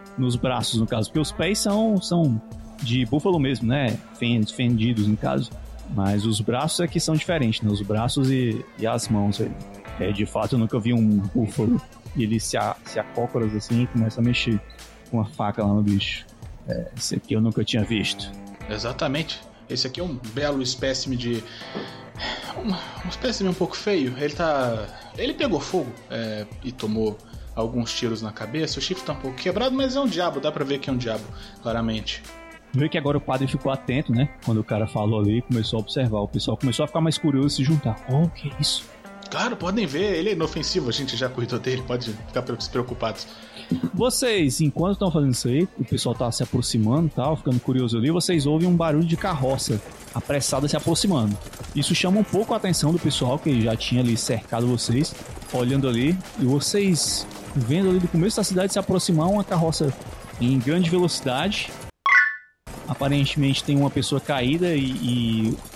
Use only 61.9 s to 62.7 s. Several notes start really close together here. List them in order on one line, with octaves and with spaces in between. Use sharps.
C#6 C7 B6 F#6 A6